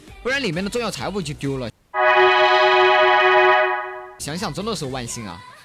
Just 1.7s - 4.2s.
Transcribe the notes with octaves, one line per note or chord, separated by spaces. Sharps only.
F#4 D#5 G#5 B5